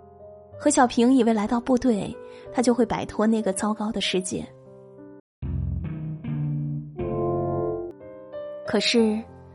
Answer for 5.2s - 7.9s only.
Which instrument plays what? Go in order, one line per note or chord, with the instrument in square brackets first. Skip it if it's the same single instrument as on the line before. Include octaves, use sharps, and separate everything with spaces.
[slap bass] C2 F2
D#3 F#3 A3
D3 A#3
[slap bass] F#1 A3 [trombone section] F2 A2 F4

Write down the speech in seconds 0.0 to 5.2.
何小平以为来到部队，他就会摆脱那个糟糕的世界。